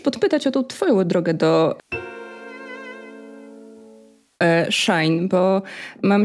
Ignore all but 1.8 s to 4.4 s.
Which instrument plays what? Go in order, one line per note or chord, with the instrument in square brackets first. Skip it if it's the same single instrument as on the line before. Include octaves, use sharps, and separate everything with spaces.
[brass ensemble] A3 C#4 [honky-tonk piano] F4 F#4 A#4 [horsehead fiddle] C5 [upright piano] E7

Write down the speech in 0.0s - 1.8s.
podpytać o tą twoją drogę do